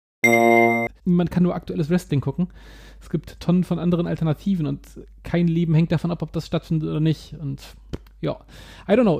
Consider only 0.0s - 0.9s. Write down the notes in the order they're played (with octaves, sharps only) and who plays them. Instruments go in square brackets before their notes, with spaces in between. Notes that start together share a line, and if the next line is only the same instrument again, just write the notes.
[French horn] A#2 [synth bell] C7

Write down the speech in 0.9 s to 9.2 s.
man kann nur aktuelles Wrestling gucken. Es gibt Tonnen von anderen Alternativen und kein Leben hängt davon ab, ob das stattfindet oder nicht. Und ja, I don't know.